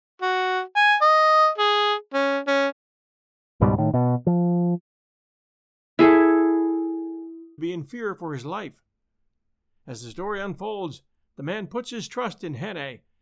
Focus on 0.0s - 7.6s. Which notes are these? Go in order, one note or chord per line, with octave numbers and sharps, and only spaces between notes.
F#4
G#5
D#5
G#4
C#4
C#4
C#2 G#2 B2 G3
A2 D#3
B2
F3
E4 G#4 A4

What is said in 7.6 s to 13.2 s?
be in fear for his life. As the story unfolds, the man puts his trust in Hannay,